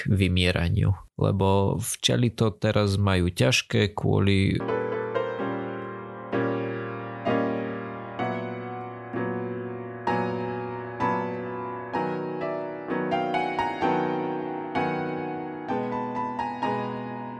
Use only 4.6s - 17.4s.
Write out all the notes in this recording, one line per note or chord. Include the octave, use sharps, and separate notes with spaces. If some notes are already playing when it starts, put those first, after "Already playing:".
Already playing: A#2 G3 A#3 C#4
A4 B4
A4 B4
A#4 C5
A#2 G3 A#3 C#4
A#2 G3 A#3 C#4
A#2 G3 A#3 C#4 D#5 F5
A#2 F#3 B3 E5 F#5
A#2 F#3 B3
A#2 F#3 B3 G#5 A#5
A#2 F#3 B3 A5 B5
D#3 F#3 B3 G#5 A#5
D5 E5
D#3 F#3 B3
F5 G5
F#5 G#5
G#5 A#5
D#3 F#3 B3 G5 A5
D#3 F#3 B3 F#5 G#5
B2 G#3 B3 G5 A5
A5 B5
A5 B5
G#5 A#5
B2 G#3 B3 G#5 A#5